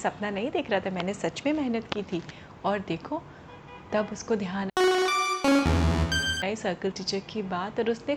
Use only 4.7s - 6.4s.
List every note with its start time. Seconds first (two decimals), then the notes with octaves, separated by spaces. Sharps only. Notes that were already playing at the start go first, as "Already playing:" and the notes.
4.77 F#4
5.08 D6
5.44 C#4
5.66 E2
6.12 G6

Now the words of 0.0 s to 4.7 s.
सपना नहीं देख रहा था, मैंने सच में मेहनत की थी। और देखो, तब उसको ध्यान